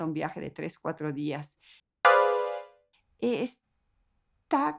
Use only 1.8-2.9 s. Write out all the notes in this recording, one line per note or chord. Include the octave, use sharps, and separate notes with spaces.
G#4 B4 C5 D5 F5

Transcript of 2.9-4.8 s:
Está,